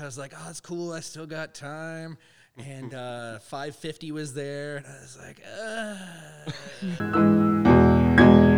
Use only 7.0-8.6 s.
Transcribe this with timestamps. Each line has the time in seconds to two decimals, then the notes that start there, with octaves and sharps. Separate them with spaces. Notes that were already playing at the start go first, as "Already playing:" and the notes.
Already playing: G#2 E3 G#3 E6 F#6 G#6
7.13 G#2 E3 G#3 E6
7.65 E2 B2 G#3
8.18 E2 B2 G#3 G#6